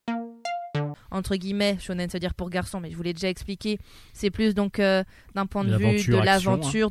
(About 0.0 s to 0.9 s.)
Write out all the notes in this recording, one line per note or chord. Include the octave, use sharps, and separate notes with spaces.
A#3
F5
D3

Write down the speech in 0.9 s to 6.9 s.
entre guillemets. Shonen, c'est-à-dire pour garçons, mais je vous l'ai déjà expliqué. C'est plus donc euh, d'un point de vue de l'aventure, hein.